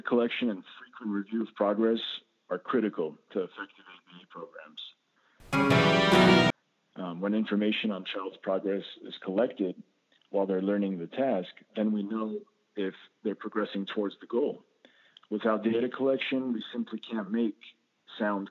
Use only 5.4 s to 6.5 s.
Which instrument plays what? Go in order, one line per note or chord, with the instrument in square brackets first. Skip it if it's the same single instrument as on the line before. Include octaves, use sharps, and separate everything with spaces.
[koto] G3 C#4 G#4
[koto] E3 F#3 [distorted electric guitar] G3 G4
[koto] B2 B3 A#5 [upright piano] D#3 F#3 [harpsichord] E3
[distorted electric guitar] A#4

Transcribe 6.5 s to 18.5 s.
Um, when information on child's progress is collected while they're learning the task, then we know if they're progressing towards the goal. Without data collection, we simply can't make sound